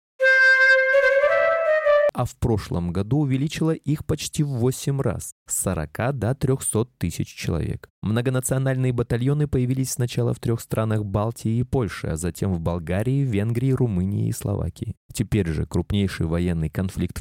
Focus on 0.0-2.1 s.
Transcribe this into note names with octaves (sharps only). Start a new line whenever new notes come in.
C5
C#5
C5
C#5
D5
E5
D#5
D5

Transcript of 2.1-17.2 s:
а в прошлом году увеличила их почти в 8 раз– с 40 до 300 тысяч человек. Многонациональные батальоны появились сначала в трех странах Балтии и Польши, а затем в Болгарии, Венгрии, Румынии и Словакии. Теперь же крупнейший военный конфликт